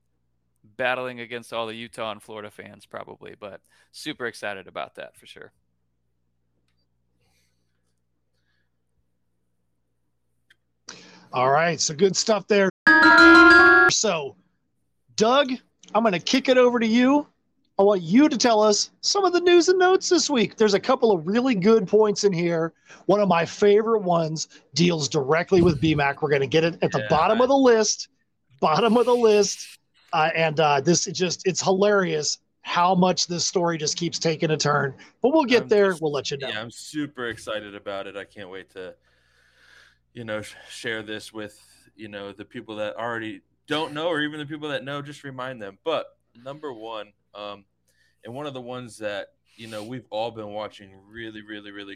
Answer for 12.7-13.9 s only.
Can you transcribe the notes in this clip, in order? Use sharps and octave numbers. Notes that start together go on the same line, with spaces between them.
D#4 G#6
D#4 F6
E4
F6
F4 F6
G#6
F#4
G#6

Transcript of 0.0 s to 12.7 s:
battling against all the Utah and Florida fans probably, but super excited about that for sure. All right, so good stuff there.